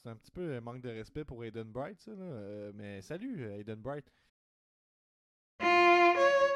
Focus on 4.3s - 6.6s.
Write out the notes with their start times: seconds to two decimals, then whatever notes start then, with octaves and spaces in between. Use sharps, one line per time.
5.62 F4
6.18 C#5